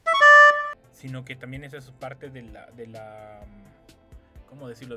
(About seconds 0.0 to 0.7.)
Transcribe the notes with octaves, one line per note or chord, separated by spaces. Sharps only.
E5
C#6
D5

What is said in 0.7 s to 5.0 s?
sino que también eso es parte de la, de la, mm, ¿cómo decirlo?